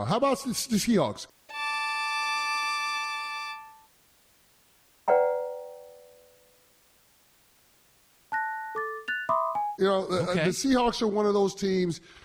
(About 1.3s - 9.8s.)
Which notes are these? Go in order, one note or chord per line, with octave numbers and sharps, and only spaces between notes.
A5 D6
B4 D5 F#5 G5 A#5
A5 F#6 A#6
A4 D6 A6
F#6 A6 F7
E5 B5 C6 D6 D#6
G#5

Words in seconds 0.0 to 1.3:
How about the, the Seahawks?